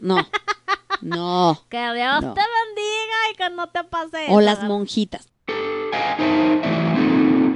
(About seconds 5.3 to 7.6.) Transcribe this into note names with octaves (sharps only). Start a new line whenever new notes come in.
G4 A4
B4 D#5 F5 G5 G#5
D#4 A#4 C5 C#5 E5 A5
E3 F#3 A3 E4 D5 E5
A#3 C4 D#4 F4 A4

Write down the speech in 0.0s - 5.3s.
No, no. Que Dios No. te que no te pase O las monjitas.